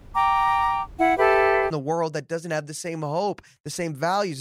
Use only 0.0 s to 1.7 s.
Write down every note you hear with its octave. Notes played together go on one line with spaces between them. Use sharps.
G5 A#5 D6
E4 F#5
G4 A4 B4 E5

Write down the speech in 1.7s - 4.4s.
the world that doesn't have the same hope, the same values,